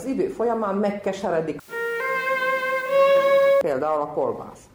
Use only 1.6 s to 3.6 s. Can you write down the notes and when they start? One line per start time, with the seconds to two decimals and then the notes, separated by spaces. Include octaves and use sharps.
1.70 A#4
2.00 C5
2.89 C#5
3.20 C#5